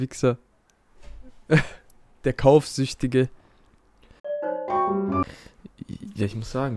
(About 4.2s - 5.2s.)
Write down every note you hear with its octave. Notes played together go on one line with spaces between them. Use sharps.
D5
D#4 C5 C#5
F#4 E5 G5 C#6
G3
F#2 C#4 D6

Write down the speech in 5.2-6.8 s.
Ja, ich muss sagen,